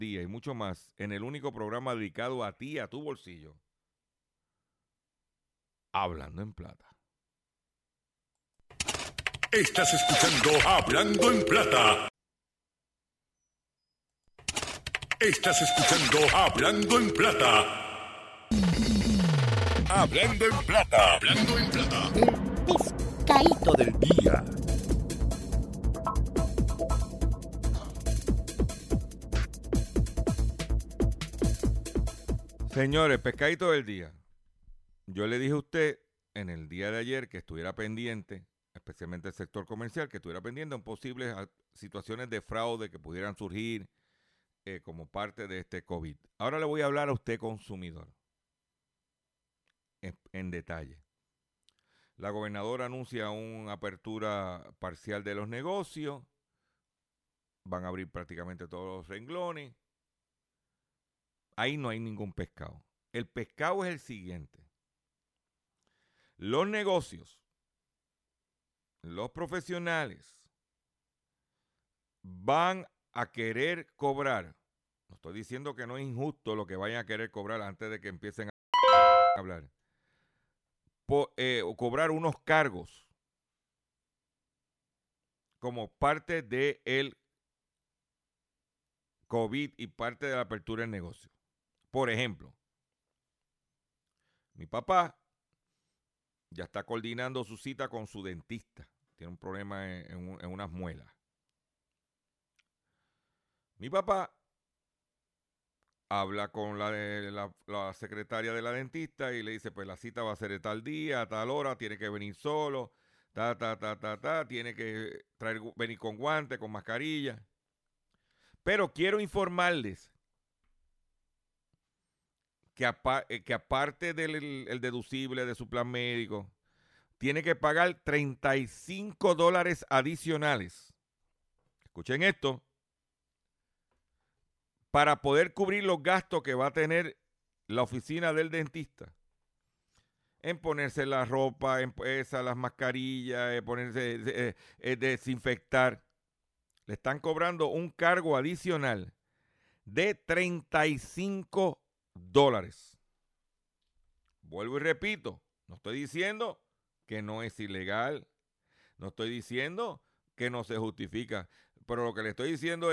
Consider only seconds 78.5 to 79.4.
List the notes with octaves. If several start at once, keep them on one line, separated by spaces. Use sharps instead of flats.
C5 F5 B5 C6 E6